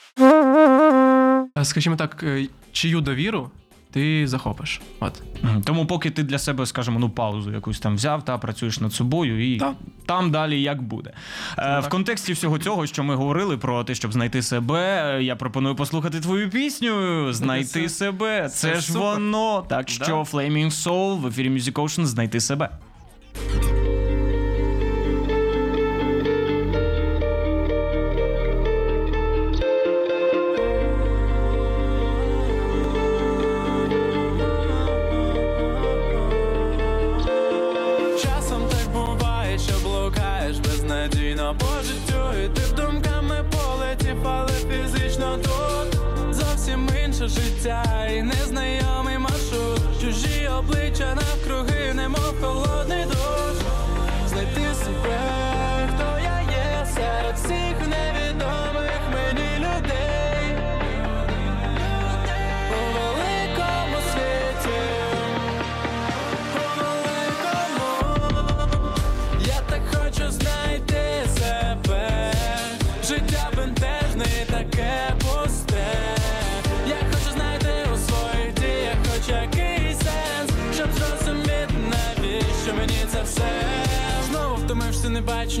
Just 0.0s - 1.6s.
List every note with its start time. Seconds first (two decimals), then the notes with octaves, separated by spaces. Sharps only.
0.18 C4
0.30 D#4
0.43 C4
0.54 D#4
0.67 C4
0.79 D#4
0.91 C4